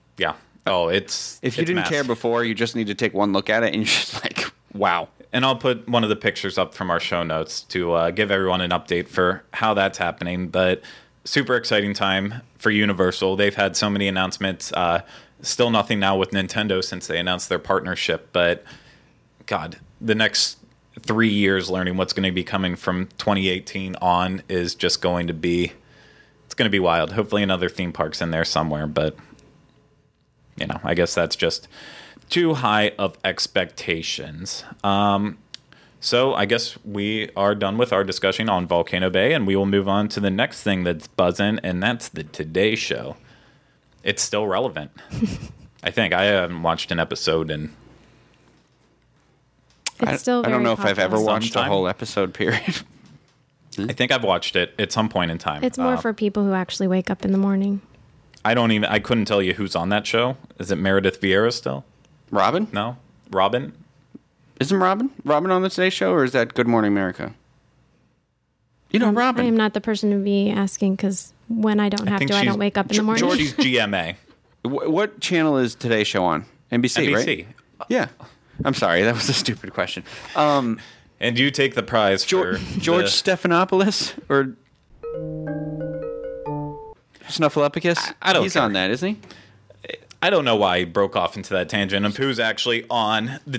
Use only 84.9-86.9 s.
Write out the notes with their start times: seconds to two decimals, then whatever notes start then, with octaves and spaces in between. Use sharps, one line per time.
85.03 A#4
85.13 D#3 C5
85.47 D4 D5
85.80 C5
85.94 C5
86.02 A#4
86.24 C5
86.46 D3 A4 A5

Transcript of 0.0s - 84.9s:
Yeah. Oh, it's If you it's didn't massive. care before, you just need to take one look at it, and you're just like, wow. And I'll put one of the pictures up from our show notes to uh, give everyone an update for how that's happening. But super exciting time for Universal. They've had so many announcements. Uh, still nothing now with Nintendo since they announced their partnership. But God, the next three years learning what's going to be coming from 2018 on is just going to be it's going to be wild. Hopefully, another theme parks in there somewhere. But you know, I guess that's just too high of expectations. Um, so I guess we are done with our discussion on Volcano Bay, and we will move on to the next thing that's buzzing, and that's the Today Show. It's still relevant. I think I haven't watched an episode in It's I, still. I don't very know if I've ever popular. watched a whole episode. Period. I think I've watched it at some point in time. It's more Uh, for people who actually wake up in the morning. I don't even. I couldn't tell you who's on that show. Is it Meredith Vieira still? Robin? No, Robin. Isn't Robin? Robin on the Today Show, or is that Good Morning America? You know, Um, Robin. I am not the person to be asking because when I don't have to, I don't wake up in the Ge- morning. Geordie's GMA. Wh- what channel is Today Show on? NBC, NBC. right? Yeah. I'm sorry, that was a stupid question. Um, And you take the prize George, for George the- Stephanopoulos or